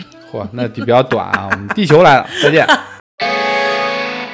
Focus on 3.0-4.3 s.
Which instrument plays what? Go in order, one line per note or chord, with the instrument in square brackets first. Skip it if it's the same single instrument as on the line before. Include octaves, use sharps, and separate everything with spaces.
[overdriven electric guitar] A3 B3 [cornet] G#4 [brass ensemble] C#5 [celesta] F5